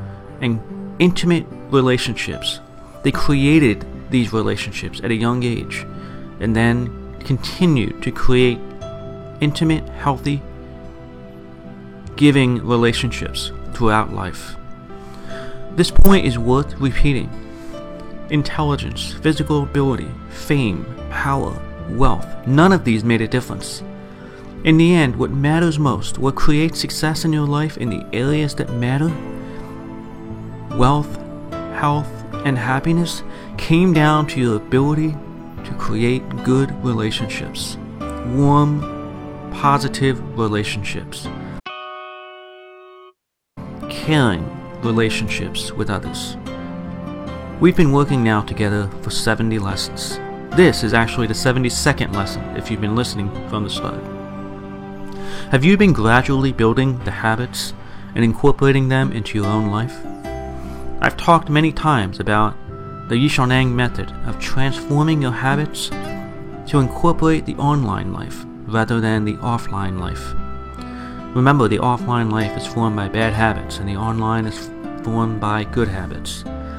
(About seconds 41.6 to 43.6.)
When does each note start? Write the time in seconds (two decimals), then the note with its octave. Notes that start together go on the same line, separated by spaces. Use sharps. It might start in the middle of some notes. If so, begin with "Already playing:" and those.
41.66 F#4 D#5